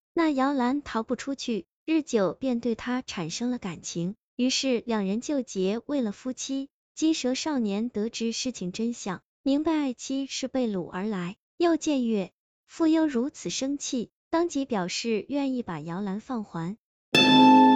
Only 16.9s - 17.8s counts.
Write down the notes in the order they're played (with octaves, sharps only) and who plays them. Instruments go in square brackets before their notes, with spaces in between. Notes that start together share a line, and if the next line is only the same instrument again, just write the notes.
[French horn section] G#3 C4 D#4 [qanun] A5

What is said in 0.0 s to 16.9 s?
那姚兰逃不出去。日久便对他产生了感情，于是两人就结为了夫妻。金蛇少年得知事情真相，明白爱妻是被掳而来，又见岳父又如此生气，当即表示愿意把姚兰放还。